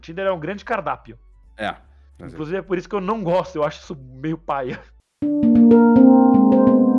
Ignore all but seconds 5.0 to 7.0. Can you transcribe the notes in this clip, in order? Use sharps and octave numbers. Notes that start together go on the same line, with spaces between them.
D4
A#3
A#3
A#4
C4
G#3
C5
B3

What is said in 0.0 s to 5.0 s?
O Tinder é um grande cardápio. É. É. Inclusive é por isso que eu não gosto, eu acho isso meio paia.